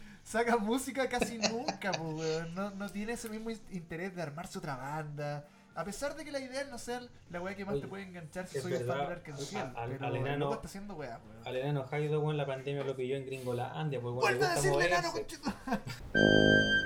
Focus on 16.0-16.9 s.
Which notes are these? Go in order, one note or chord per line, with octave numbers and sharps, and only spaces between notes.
G#1 G6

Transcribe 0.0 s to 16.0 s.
saca música casi nunca, pues, weón. No, no tiene ese mismo in- interés de armarse otra banda. A pesar de que la idea no sea la weá que más Oye, te puede enganchar si soy un fan verdad, del Arcángel, al- pero enano- está haciendo weá, weón. Al enano weón, la pandemia lo pilló en Gringolandia, pues weón, le ¡Vuelve a decirle enano,